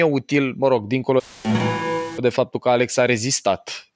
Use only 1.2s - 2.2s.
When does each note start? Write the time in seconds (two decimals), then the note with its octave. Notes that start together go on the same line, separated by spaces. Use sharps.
1.45 A2
1.50 G2
1.55 F#3
1.60 E3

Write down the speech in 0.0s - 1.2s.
util, mă rog, dincolo